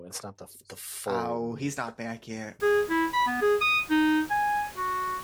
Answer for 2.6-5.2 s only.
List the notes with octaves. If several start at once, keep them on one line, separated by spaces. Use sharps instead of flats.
G#4
E4
B5
B3
G#4
D#6
D#4
G#5
F#4